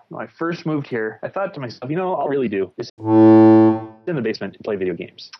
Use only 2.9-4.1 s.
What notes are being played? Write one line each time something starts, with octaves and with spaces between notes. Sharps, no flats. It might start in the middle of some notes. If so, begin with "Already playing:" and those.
A2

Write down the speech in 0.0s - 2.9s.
When I first moved here, I thought to myself, you know, I'll really do is